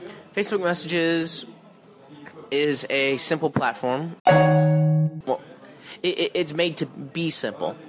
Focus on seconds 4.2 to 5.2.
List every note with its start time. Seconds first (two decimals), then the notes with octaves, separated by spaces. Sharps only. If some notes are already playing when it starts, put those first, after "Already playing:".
4.27 D#3 C#5 F#5